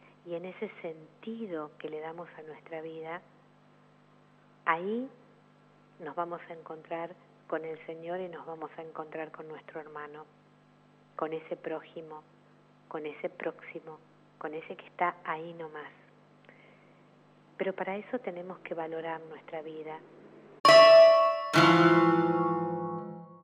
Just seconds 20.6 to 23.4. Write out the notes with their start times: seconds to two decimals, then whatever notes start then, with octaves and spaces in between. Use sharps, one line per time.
20.65 D5 E5 C#6
21.53 G#2 E3 F3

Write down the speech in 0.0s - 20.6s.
y en ese sentido que le damos a nuestra vida, ahí nos vamos a encontrar con el Señor y nos vamos a encontrar con nuestro hermano, con ese prójimo, con ese próximo, con ese que está ahí nomás. Pero para eso tenemos que valorar nuestra vida,